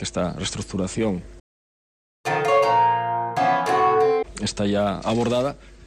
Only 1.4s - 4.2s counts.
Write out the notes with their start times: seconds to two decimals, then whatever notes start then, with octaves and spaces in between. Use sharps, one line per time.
2.25 D#3 F3 A4
2.45 F4 C#5
2.62 A#2 F3 A#5
3.36 E3 F3 B3 C#4
3.66 A2 C3 F#4
4.00 C4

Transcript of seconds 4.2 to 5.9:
está ya abordada